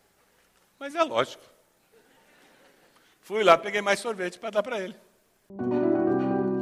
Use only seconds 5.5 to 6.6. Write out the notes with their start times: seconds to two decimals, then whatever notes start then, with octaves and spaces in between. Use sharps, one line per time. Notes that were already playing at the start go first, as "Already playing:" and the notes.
Already playing: G3
5.59 B2 F#4
5.71 G3 D4
5.83 E4
5.91 G3 F#4
6.07 C3 G4
6.19 G3 F#4
6.31 G4
6.39 G3 F#4